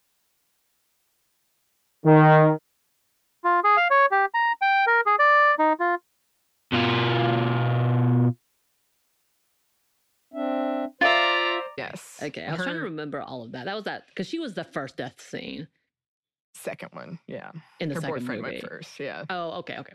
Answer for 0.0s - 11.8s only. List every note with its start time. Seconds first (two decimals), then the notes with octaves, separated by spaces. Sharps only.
2.05 D#3
3.44 F4
3.64 G#4
3.77 F5
3.90 C#5
4.11 G4
4.34 A#5
4.62 G5
4.87 A#4
5.06 G#4
5.19 D5
5.59 D#4
5.80 F4
6.73 B2 F4
10.34 C4 D4 E5
11.01 F4 C5 D5 E5 A#5